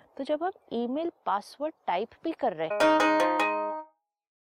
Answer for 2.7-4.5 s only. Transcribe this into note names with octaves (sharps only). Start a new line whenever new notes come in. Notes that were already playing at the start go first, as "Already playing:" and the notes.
Already playing: G#3
C#3 D#4
G#3 D#4
F3
G#3